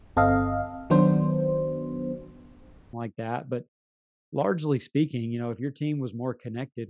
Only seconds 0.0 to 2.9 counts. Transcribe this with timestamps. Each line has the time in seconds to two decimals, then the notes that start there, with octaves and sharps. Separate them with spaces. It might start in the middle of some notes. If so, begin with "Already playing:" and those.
0.16 G1 C4 A4 D#5 F5
0.90 D#3 F#3 B3 D4 C5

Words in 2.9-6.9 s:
like that. But largely speaking, you know, if your team was more connected